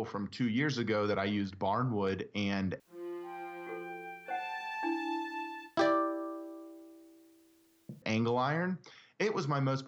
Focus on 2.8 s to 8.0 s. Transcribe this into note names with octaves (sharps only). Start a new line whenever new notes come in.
F3
G5
F#4 A4
C5 F#5 A5
D4 E4 G#5
E4 G4 D5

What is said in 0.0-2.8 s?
from two years ago that I used barnwood and